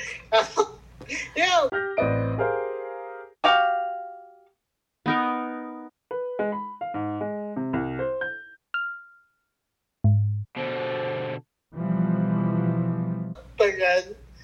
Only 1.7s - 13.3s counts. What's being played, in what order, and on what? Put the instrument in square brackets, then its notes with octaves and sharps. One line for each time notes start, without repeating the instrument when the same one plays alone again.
[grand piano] G4 F6 G6 A#6
A1 C4 B4 D5 D#5 D7
G4 G#4 A#4 C5 F5
[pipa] F#4 G4 F5
[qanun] B3 D#4 A#4
[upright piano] B4
G#3
B5
F5
G#2
G#3
C3
C2
C5
G6
[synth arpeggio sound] F6
G#2
[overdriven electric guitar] B2 D3 [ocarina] C5
[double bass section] B2 E3 F3 G3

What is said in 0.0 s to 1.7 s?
”然后因为